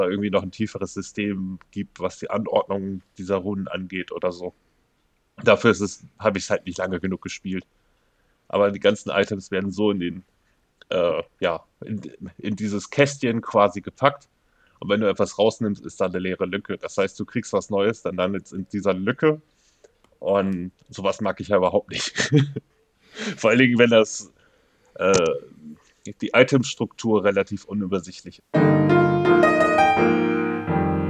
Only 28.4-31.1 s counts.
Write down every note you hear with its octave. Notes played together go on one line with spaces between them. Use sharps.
G2 D3 G3 A#3 D#4
F4
G#2 F3 A#3 F4
D#5
D#5
G5
G#2 F3 A#3
F2 D#3 G3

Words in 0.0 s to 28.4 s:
da irgendwie noch ein tieferes System gibt, was die Anordnung dieser Runen angeht oder so. Dafür habe ich es halt nicht lange genug gespielt. Aber die ganzen Items werden so in den, äh, ja, in, in dieses Kästchen quasi gepackt. Und wenn du etwas rausnimmst, ist da eine leere Lücke. Das heißt, du kriegst was Neues, dann landet es in dieser Lücke. Und sowas mag ich ja überhaupt nicht. Vor allen Dingen, wenn das äh, die Itemstruktur relativ unübersichtlich